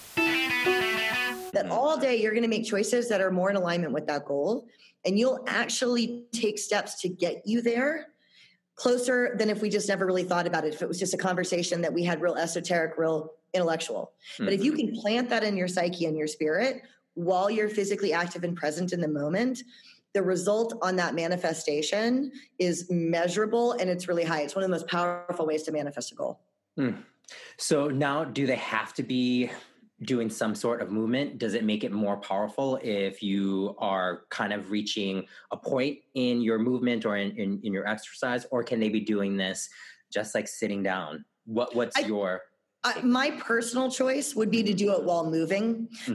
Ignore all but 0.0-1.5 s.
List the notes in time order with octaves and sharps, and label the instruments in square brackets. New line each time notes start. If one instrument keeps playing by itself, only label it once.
[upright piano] E4 [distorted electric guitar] A4
[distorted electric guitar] B3
C4
B3
[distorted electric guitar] B3 [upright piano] F#4
[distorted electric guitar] A3
A3
B3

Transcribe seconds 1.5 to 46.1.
that all day you're going to make choices that are more in alignment with that goal and you'll actually take steps to get you there closer than if we just never really thought about it if it was just a conversation that we had real esoteric real intellectual mm-hmm. but if you mm-hmm. can plant that in your psyche and your spirit while you're physically active and present in the moment the result on that manifestation is measurable and it's really high. It's one of the most powerful ways to manifest a goal. Hmm. So now, do they have to be doing some sort of movement? Does it make it more powerful if you are kind of reaching a point in your movement or in, in, in your exercise, or can they be doing this just like sitting down? What What's I, your I, my personal choice would be to do it while moving mm-hmm.